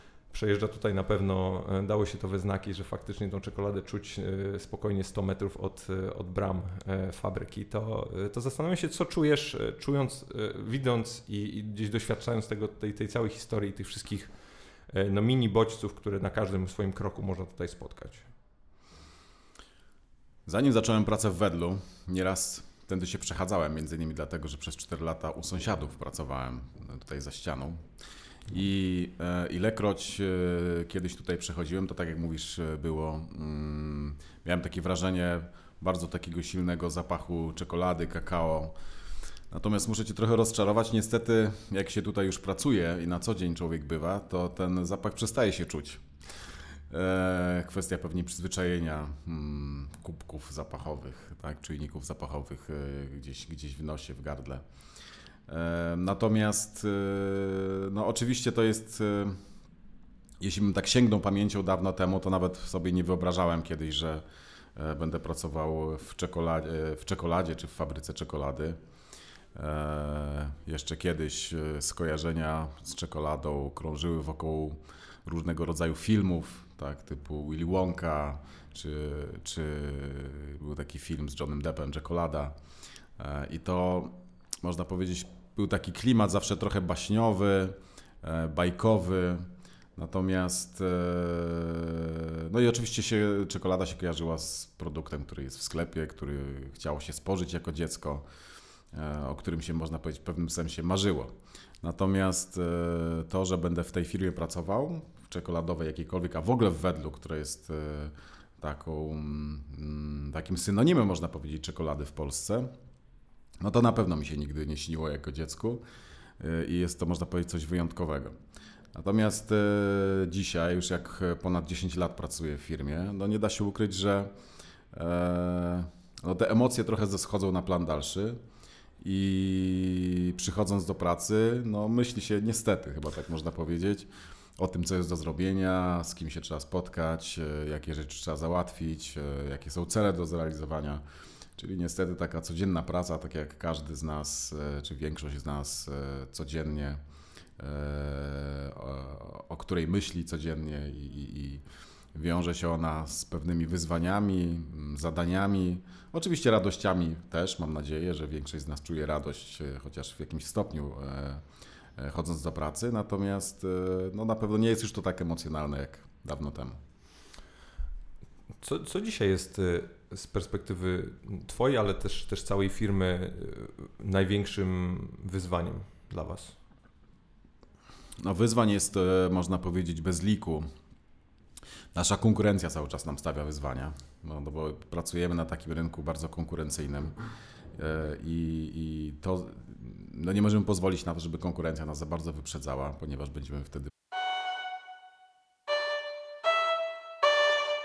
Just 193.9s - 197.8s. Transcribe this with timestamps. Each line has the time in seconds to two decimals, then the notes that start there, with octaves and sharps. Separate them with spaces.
194.14 F#5
195.69 D5
196.45 E5
197.23 D5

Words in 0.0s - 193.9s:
przejeżdża tutaj na pewno, e, dało się to we znaki, że faktycznie tą czekoladę czuć e, spokojnie 100 metrów od, e, od bram fabryki, to, to zastanawiam się, co czujesz, czując, widząc i, i gdzieś doświadczając tego, tej, tej całej historii, tych wszystkich no, mini bodźców, które na każdym swoim kroku można tutaj spotkać. Zanim zacząłem pracę w Wedlu, nieraz tędy się przechadzałem, między innymi dlatego, że przez 4 lata u sąsiadów pracowałem tutaj za ścianą. I e, ilekroć e, kiedyś tutaj przechodziłem, to tak jak mówisz, e, było. Mm, miałem takie wrażenie bardzo takiego silnego zapachu czekolady, kakao. Natomiast muszę Cię trochę rozczarować. Niestety, jak się tutaj już pracuje i na co dzień człowiek bywa, to ten zapach przestaje się czuć. Kwestia pewnie przyzwyczajenia mm, kubków zapachowych, tak, czujników zapachowych gdzieś, gdzieś w nosie, w gardle. Natomiast, e, no oczywiście to jest, e, jeśli bym tak sięgnął pamięcią dawno temu, to nawet sobie nie wyobrażałem kiedyś, że e, będę pracował w czekoladzie, w czekoladzie czy w fabryce czekolady. Jeszcze kiedyś skojarzenia z czekoladą krążyły wokół różnego rodzaju filmów, tak, typu Willy Wonka, czy, czy był taki film z Johnem Deppem, Czekolada. I to można powiedzieć, był taki klimat zawsze trochę baśniowy, e, bajkowy. Natomiast, e, no i oczywiście się, czekolada się kojarzyła z produktem, który jest w sklepie, który chciało się spożyć jako dziecko, e, o którym się można powiedzieć w pewnym sensie marzyło. Natomiast to, że będę w tej firmie pracował, czekoladowej jakiejkolwiek, a w ogóle w Wedlu, która jest taką, mm, takim synonimem, można powiedzieć, czekolady w Polsce, no to na pewno mi się nigdy nie śniło jako dziecku y, i jest to, można powiedzieć, coś wyjątkowego. Natomiast y, dzisiaj, już jak ponad 10 lat pracuję w firmie, no nie da się ukryć, że e, no te emocje trochę zeschodzą na plan dalszy i przychodząc do pracy, no myśli się niestety, chyba tak można powiedzieć, o tym, co jest do zrobienia, z kim się trzeba spotkać, e, jakie rzeczy trzeba załatwić, e, jakie są cele do zrealizowania. Czyli niestety taka codzienna praca, tak jak każdy z nas, e, czy większość z nas codziennie, o, której myśli codziennie i, i wiąże się ona z pewnymi wyzwaniami, zadaniami, oczywiście radościami też. Mam nadzieję, że większość z nas czuje radość, chociaż w jakimś stopniu chodząc do pracy, natomiast no, na pewno nie jest już to tak emocjonalne jak dawno temu. Co, co dzisiaj jest z perspektywy Twojej, ale też, też całej firmy największym wyzwaniem dla Was? No, wyzwań jest, e, można powiedzieć, bez liku. Nasza konkurencja cały czas nam stawia wyzwania, no, no bo pracujemy na takim rynku bardzo konkurencyjnym e, i, i to no nie możemy pozwolić na to, żeby konkurencja nas za bardzo wyprzedzała, ponieważ będziemy wtedy